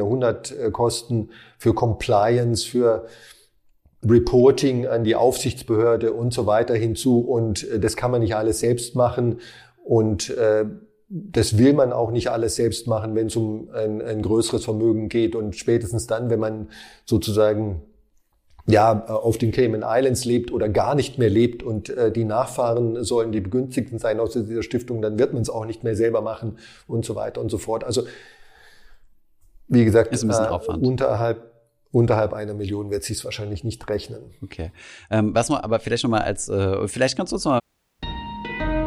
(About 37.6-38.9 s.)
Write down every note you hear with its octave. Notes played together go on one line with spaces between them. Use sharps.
G#3 A#5
B4
F1 D#4